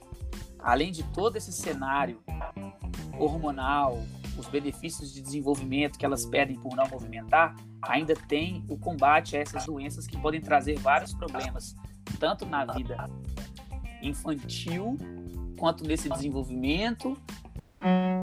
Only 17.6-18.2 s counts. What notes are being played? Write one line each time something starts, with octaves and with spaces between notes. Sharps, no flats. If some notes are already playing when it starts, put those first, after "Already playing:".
F#3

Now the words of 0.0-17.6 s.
além de todo esse cenário hormonal, os benefícios de desenvolvimento que elas perdem por não movimentar, ainda tem o combate a essas doenças que podem trazer vários problemas, tanto na vida infantil, quanto nesse desenvolvimento,